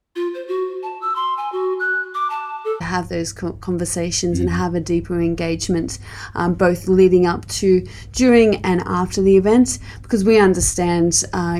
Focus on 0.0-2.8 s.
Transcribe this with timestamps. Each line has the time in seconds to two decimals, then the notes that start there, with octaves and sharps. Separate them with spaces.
0.16 F4
0.34 C5
0.48 F#4
0.83 A5
1.01 E6
1.16 C6
1.37 G#5
1.52 F#4
1.80 F#6
2.14 D6
2.30 A5
2.64 A4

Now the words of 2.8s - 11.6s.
have those conversations mm. and have a deeper engagement, um, both leading up to, during, and after the event, because we understand, uh,